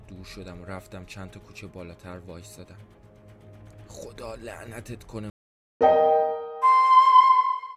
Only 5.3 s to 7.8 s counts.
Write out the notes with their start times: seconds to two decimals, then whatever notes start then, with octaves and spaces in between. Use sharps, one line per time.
5.81 A#4 D#5 G5
6.62 C6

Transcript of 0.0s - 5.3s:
دور شدم و رفتم چند تا کوچه بالاتر وایستادم. خدا لعنتت کنه